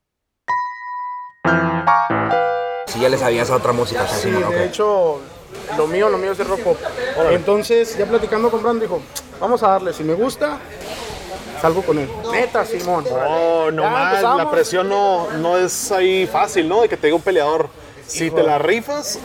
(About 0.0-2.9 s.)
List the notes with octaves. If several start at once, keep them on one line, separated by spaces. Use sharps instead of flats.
B5 A#6
F2 E3 E5 F6 G6
F5 G#5 A#5 C#6 D6 F6
A1 E3
B4 F5 G5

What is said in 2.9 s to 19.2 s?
si ya les sabías a otra música. Sí, de hecho, lo mío, lo mío es el rock pop. Entonces, ya platicando con Brandon, dijo, vamos a darle, si me gusta, salgo con él. Neta, Simón. Oh, no Ya más, la presión no, no es ahí fácil, ¿no? De que te diga un peleador. Si te la rifas,